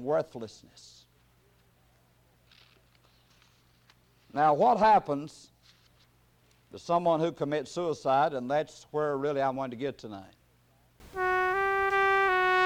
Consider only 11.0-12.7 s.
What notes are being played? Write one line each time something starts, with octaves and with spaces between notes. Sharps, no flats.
F#4
G4
G4
F#4